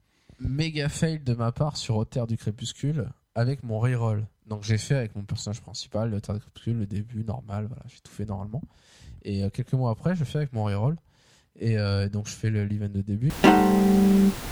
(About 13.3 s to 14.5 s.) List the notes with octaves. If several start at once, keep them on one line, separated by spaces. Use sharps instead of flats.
G3 A3 D#4 C5 F#5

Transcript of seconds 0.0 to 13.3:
Méga fail de ma part sur Au Terre du Crépuscule avec mon reroll. Donc j'ai fait avec mon personnage principal, le du Crépuscule, le début normal, voilà, j'ai tout fait normalement. Et euh, quelques mois après, je fais avec mon reroll. Et euh, donc je fais le l'event de début.